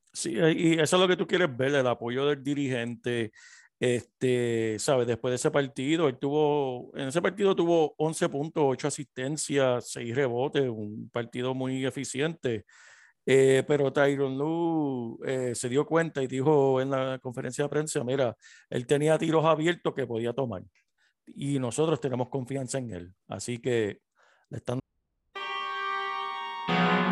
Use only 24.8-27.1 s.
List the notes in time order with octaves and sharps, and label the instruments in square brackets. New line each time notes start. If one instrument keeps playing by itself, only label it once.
[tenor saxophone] G4 [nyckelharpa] A#5 C#6
[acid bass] F3 [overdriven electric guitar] F#3 B3 [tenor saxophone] G#4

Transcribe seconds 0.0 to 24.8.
Sí, y eso es lo que tú quieres ver, el apoyo del dirigente. Este, ¿sabes? Después de ese partido, él tuvo, en ese partido tuvo 11 puntos, 8 asistencias, 6 rebotes, un partido muy eficiente. Eh, pero Tyron Lue eh, se dio cuenta y dijo en la conferencia de prensa, mira, él tenía tiros abiertos que podía tomar y nosotros tenemos confianza en él. Así que le están